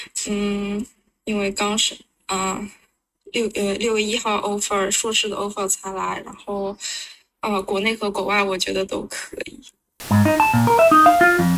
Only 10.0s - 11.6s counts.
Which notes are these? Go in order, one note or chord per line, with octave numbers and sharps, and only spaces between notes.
G#2
D#4
A5
A#2
A#4
E5
D#4
F5
F4
F2